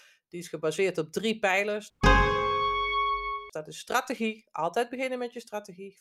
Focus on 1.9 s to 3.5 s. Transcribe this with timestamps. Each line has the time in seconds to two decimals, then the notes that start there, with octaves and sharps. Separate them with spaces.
2.03 F#1 G#4 C5 C#6